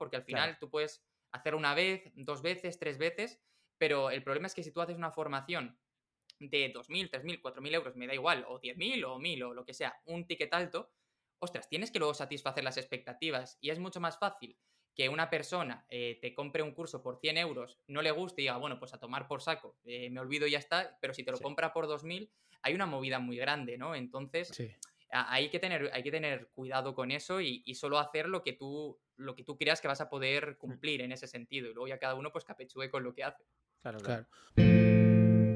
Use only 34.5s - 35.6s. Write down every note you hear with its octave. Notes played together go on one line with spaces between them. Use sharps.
A2 F3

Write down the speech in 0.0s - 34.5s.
Porque al final tú puedes hacer una vez, dos veces, tres veces, pero el problema es que si tú haces una formación de 2.000, 3.000, 4.000 euros, me da igual, o 10.000 o 1.000 o lo que sea, un ticket alto, ostras, tienes que luego satisfacer las expectativas y es mucho más fácil que una persona eh, te compre un curso por 100 euros, no le guste y diga, bueno, pues a tomar por saco, eh, me olvido y ya está, pero si te lo compra por 2.000, hay una movida muy grande, ¿no? Entonces, hay, que tener, hay que tener cuidado con eso y, y, solo hacer lo que, tú, lo que tú creas que vas a poder mm. cumplir en ese sentido y luego ya cada uno pues capechugue con lo que hace. Claro, claro,